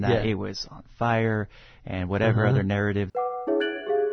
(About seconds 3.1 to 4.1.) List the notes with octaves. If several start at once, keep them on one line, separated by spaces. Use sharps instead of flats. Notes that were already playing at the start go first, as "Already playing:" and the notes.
B4 F#5 D6
D4 E4 G#4 C#5 E5
F#6 G#6 A6 D7 F#7
G4 G#4 F5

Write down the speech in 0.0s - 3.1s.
that Yeah. it was on fire and whatever Uh-huh. other narrative